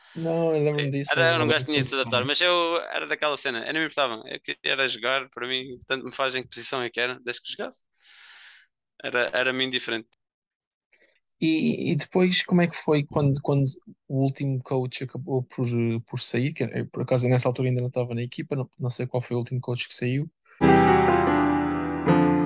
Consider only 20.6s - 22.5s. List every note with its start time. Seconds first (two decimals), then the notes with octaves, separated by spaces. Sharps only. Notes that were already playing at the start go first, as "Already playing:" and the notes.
Already playing: E2 C3 E3 G3 G#4
20.68 G4
20.87 F#4
21.08 F4
21.27 D4
22.06 F2 D3 F3